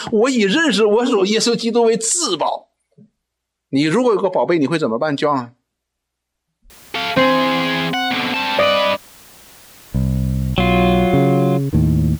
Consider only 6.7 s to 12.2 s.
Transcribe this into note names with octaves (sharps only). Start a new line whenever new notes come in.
A4 F5
E2 C4 G#4
F#5
B2 D3
G3 A5
G2 B4 D5 D#5
C2
B1 F#3 F4
C#3
D#2 A2 D#3